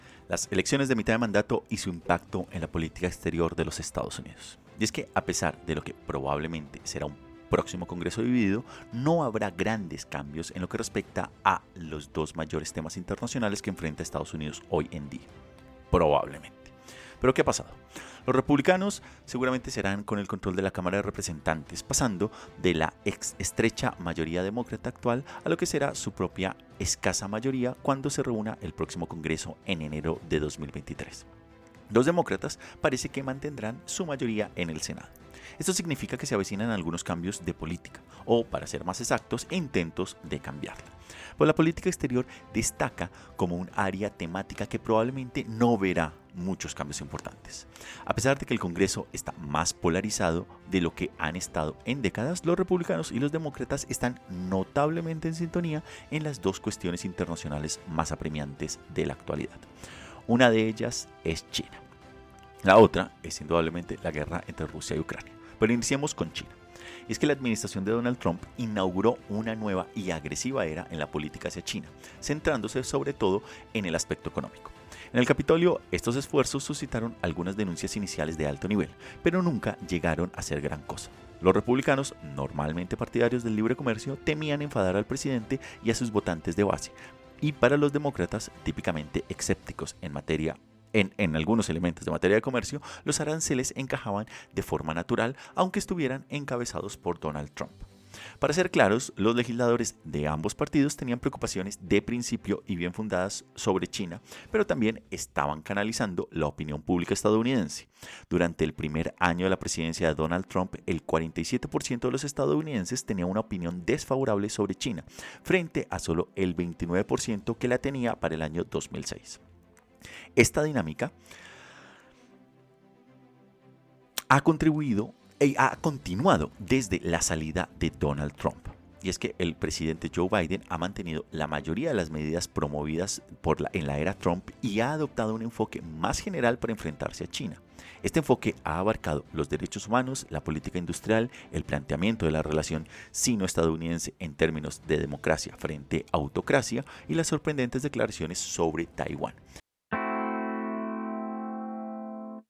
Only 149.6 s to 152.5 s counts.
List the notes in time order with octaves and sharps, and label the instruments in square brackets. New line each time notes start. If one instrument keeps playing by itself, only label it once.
[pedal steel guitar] A3 C4 E4 F#4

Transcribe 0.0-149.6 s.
Las elecciones de mitad de mandato y su impacto en la política exterior de los Estados Unidos. Y es que a pesar de lo que probablemente será un próximo Congreso dividido, no habrá grandes cambios en lo que respecta a los dos mayores temas internacionales que enfrenta Estados Unidos hoy en día. Probablemente. Pero ¿qué ha pasado? Los republicanos seguramente serán con el control de la Cámara de Representantes, pasando de la ex estrecha mayoría demócrata actual a lo que será su propia escasa mayoría cuando se reúna el próximo Congreso en enero de 2023. Los demócratas parece que mantendrán su mayoría en el Senado. Esto significa que se avecinan algunos cambios de política, o para ser más exactos, intentos de cambiarla. Pues la política exterior destaca como un área temática que probablemente no verá muchos cambios importantes. A pesar de que el Congreso está más polarizado de lo que han estado en décadas, los republicanos y los demócratas están notablemente en sintonía en las dos cuestiones internacionales más apremiantes de la actualidad. Una de ellas es China. La otra es indudablemente la guerra entre Rusia y Ucrania. Pero iniciemos con China. Es que la administración de Donald Trump inauguró una nueva y agresiva era en la política hacia China, centrándose sobre todo en el aspecto económico. En el Capitolio, estos esfuerzos suscitaron algunas denuncias iniciales de alto nivel, pero nunca llegaron a ser gran cosa. Los republicanos, normalmente partidarios del libre comercio, temían enfadar al presidente y a sus votantes de base, y para los demócratas, típicamente escépticos en materia en, algunos elementos de materia de comercio, los aranceles encajaban de forma natural, aunque estuvieran encabezados por Donald Trump. Para ser claros, los legisladores de ambos partidos tenían preocupaciones de principio y bien fundadas sobre China, pero también estaban canalizando la opinión pública estadounidense. Durante el primer año de la presidencia de Donald Trump, el 47% de los estadounidenses tenía una opinión desfavorable sobre China, frente a solo el 29% que la tenía para el año 2006. Esta dinámica ha contribuido ha continuado desde la salida de Donald Trump. Y es que el presidente Joe Biden ha mantenido la mayoría de las medidas promovidas por la, en la era Trump y ha adoptado un enfoque más general para enfrentarse a China. Este enfoque ha abarcado los derechos humanos, la política industrial, el planteamiento de la relación sino-estadounidense en términos de democracia frente a autocracia y las sorprendentes declaraciones sobre Taiwán,